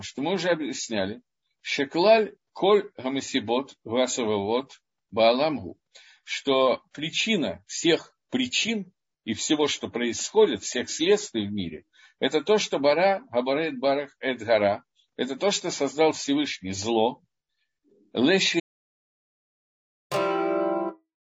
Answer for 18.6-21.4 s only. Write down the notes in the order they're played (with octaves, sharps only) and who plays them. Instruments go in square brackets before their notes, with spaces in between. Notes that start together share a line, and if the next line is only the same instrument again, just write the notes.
[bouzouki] F3 G3 E4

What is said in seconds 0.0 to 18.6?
что мы уже объясняли, шеклаль коль гамасибот васававот бааламгу, что причина всех причин и всего, что происходит, всех следствий в мире, это то, что Бара, Габарет Барах Эдгара, это то, что создал Всевышний зло, Леши